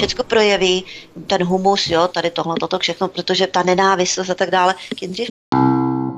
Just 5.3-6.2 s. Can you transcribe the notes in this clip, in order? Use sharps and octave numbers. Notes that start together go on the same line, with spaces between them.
C2